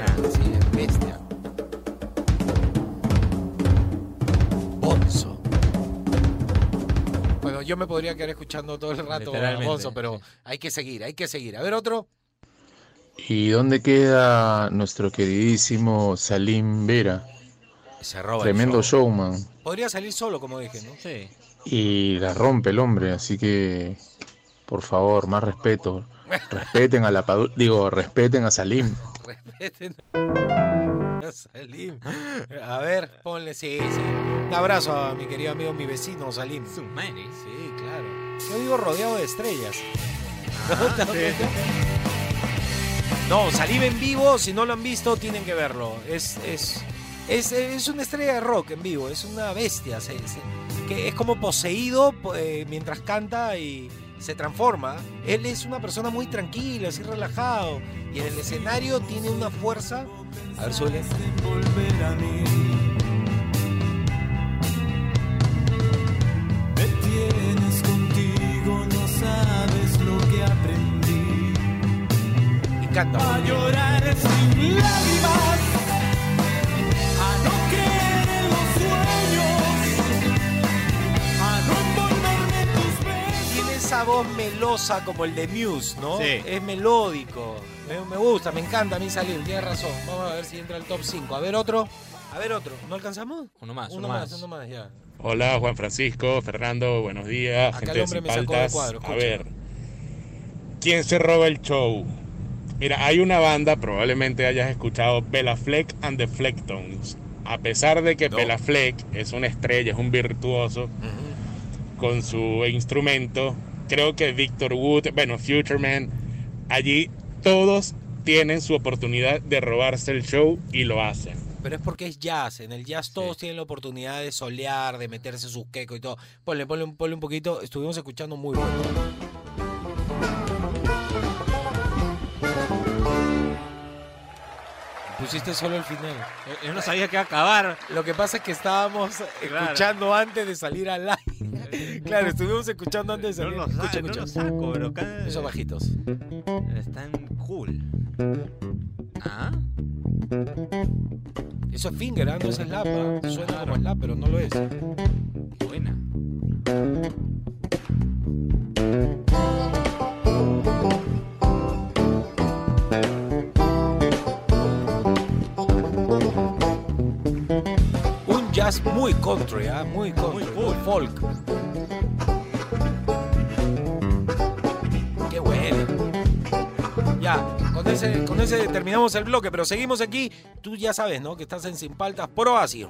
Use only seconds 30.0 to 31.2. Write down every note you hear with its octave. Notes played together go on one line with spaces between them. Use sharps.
E3 B4
G1
C5
G3
F5
F2 E5
E3
G1
G3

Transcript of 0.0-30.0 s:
Sí, es bestia. Bonzo. Bueno, yo me podría quedar escuchando todo el rato a Bonzo, pero hay que seguir, hay que seguir. A ver, otro. ¿Y dónde queda nuestro queridísimo Salim Vera? Se roba el Tremendo show. showman. Podría salir solo, como dije, ¿no? Sí. Y la rompe el hombre, así que por favor, más respeto. Respeten a la Padu- digo, respeten a Salim. Respeten